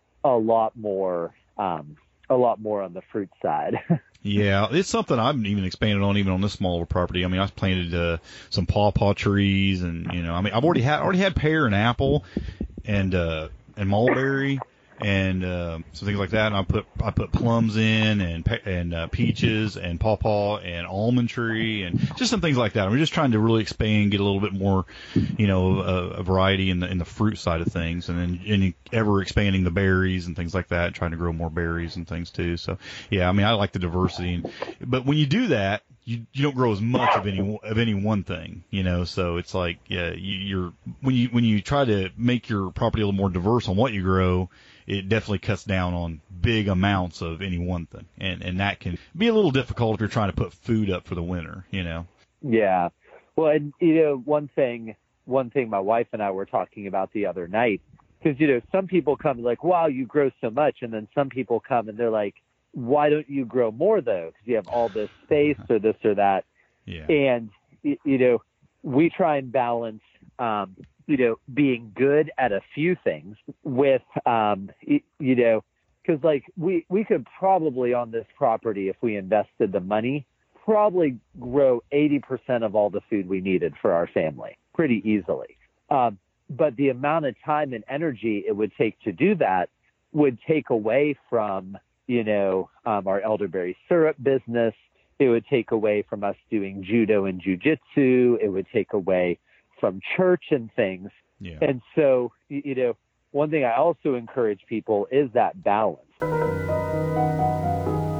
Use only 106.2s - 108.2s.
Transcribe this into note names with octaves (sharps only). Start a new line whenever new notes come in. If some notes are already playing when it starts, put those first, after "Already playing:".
D#3 B4
A#4
F#2 B4
F#2 D#5
D#3
D#3 F#5
F#2 F#5
F#2 F5
D#3 G#4